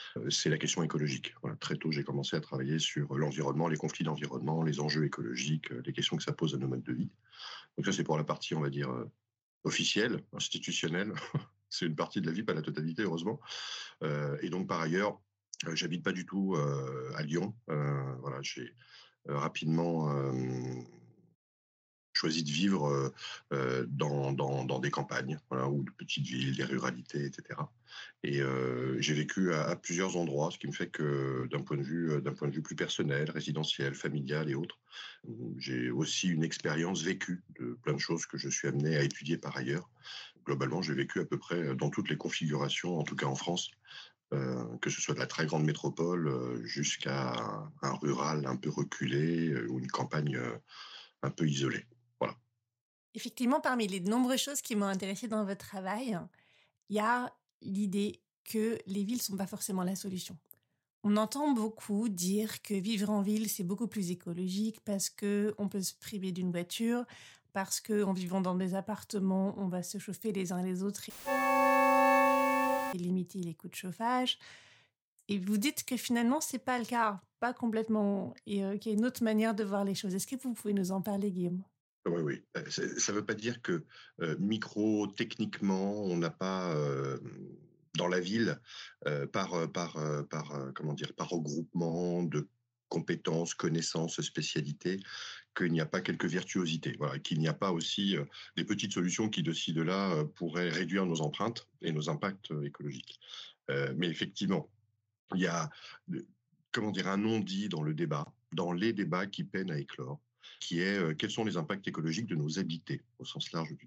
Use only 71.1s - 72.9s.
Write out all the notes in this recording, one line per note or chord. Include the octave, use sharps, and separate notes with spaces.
C4 C#5 A5